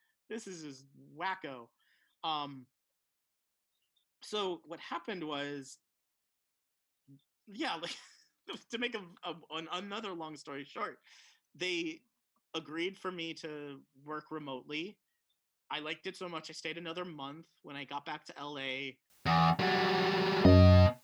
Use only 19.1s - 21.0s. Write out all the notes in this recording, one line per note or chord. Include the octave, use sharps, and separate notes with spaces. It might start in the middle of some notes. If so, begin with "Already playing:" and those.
E2
F#3 G3
F#2 B2 D#5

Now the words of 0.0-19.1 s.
this is just wacko. Um. So what happened was, yeah, like to make a, a an, another long story short, they agreed for me to work remotely I liked it so much. I stayed another month. When I got back to LA,